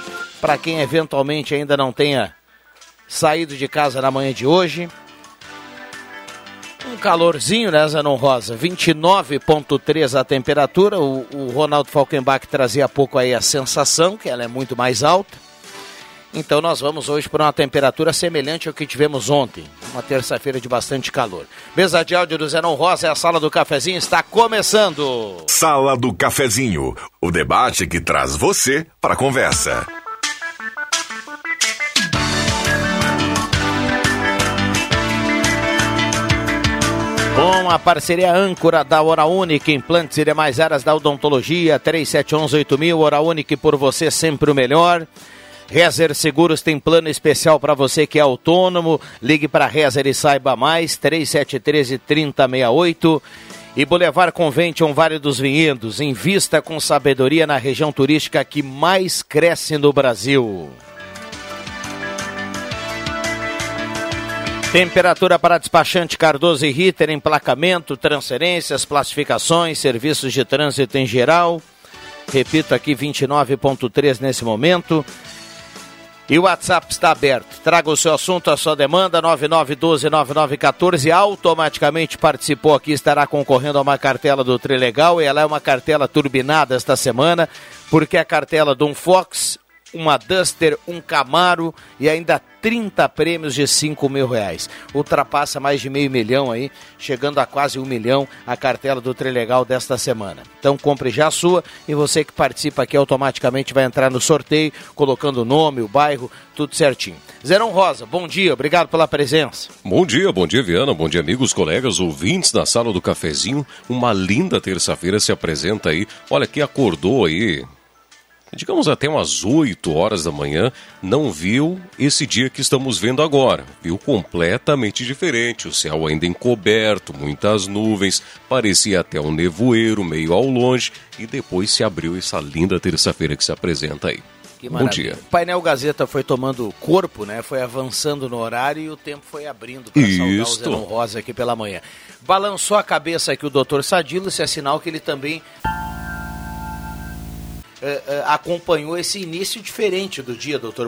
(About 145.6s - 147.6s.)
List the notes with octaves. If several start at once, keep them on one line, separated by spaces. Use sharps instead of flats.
A1 D2 A5 F6 G6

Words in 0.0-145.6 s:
para quem eventualmente ainda não tenha saído de casa na manhã de hoje. Um calorzinho, né, Zanon Rosa? 29,3 a temperatura. O, o Ronaldo Falkenbach trazia há pouco aí a sensação, que ela é muito mais alta. Então nós vamos hoje para uma temperatura semelhante ao que tivemos ontem, uma terça-feira de bastante calor. Mesa de áudio do Zenon Rosa, a sala do cafezinho está começando. Sala do cafezinho, o debate que traz você para a conversa. Com a parceria âncora da Hora Única, implantes e demais áreas da odontologia, 3711-8000, Hora Única por você sempre o melhor. Rezer Seguros tem plano especial para você que é autônomo. Ligue para Rezer e saiba mais, 3713 3068. E Boulevard Convention Vale dos Vinhedos, invista com sabedoria na região turística que mais cresce no Brasil. Temperatura para despachante Cardoso e Ritter, emplacamento, transferências, classificações, serviços de trânsito em geral. Repito aqui, 29.3 nesse momento. E o WhatsApp está aberto. Traga o seu assunto, a sua demanda, 9912-9914. Automaticamente participou aqui, estará concorrendo a uma cartela do Trilegal. E ela é uma cartela turbinada esta semana, porque é a cartela de um Fox, uma Duster, um Camaro e ainda 30 prêmios de 5 mil reais. Ultrapassa mais de meio milhão aí, chegando a quase um milhão a cartela do Trilegal desta semana. Então compre já a sua e você que participa aqui automaticamente vai entrar no sorteio, colocando o nome, o bairro, tudo certinho. Zerão Rosa, bom dia, obrigado pela presença. Bom dia, bom dia Viana, bom dia amigos, colegas, ouvintes da sala do cafezinho. Uma linda terça-feira se apresenta aí. Olha, que acordou aí digamos até umas 8 horas da manhã, não viu esse dia que estamos vendo agora. Viu completamente diferente, o céu ainda encoberto, muitas nuvens, parecia até um nevoeiro meio ao longe e depois se abriu essa linda terça-feira que se apresenta aí. Bom dia. O painel Gazeta foi tomando corpo, né? Foi avançando no horário e o tempo foi abrindo para saudar o Zenon Rosa aqui pela manhã. Balançou a cabeça aqui o doutor Sadilo, se é sinal que ele também